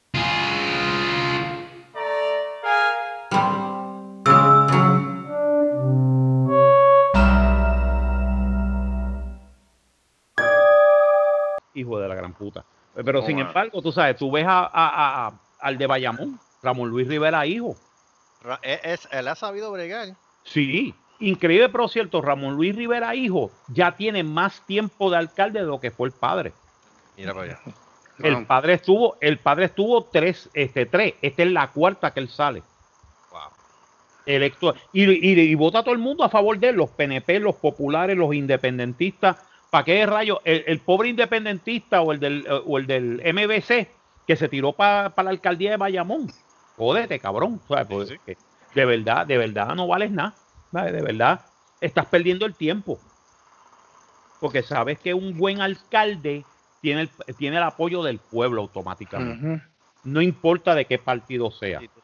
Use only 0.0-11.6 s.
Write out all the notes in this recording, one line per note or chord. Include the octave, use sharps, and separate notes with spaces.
F4 G#4
A3 D5 A#5
G#4 A#4 F5 G#5
G3 C4
C#3 G#3 E6
C#3 F#3
D4
C3
C#5
B1 G3 E5 A#5 F6 E7
D5 G5 D6 D#6 G#6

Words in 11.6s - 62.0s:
Hijo de la gran puta. Pero sin embargo, tú sabes, tú ves a, al de Bayamón, Ramón Luis Rivera, hijo. Es, él ha sabido bregar. Sí, increíble, pero cierto, Ramón Luis Rivera, hijo, ya tiene más tiempo de alcalde de lo que fue el padre. Mira para allá. El padre estuvo, el padre estuvo tres, este, tres. Esta es la cuarta que él sale electo y, y, vota todo el mundo a favor de él, los PNP, los populares, los independentistas. ¿Para qué rayo? El, pobre independentista o el del, o el del MBC que se tiró para la alcaldía de Bayamón. Jódete, cabrón. Pues, de verdad, de verdad no vales nada. De verdad, estás perdiendo el tiempo. Porque sabes que un buen alcalde tiene el, tiene el apoyo del pueblo automáticamente. No importa de qué partido sea.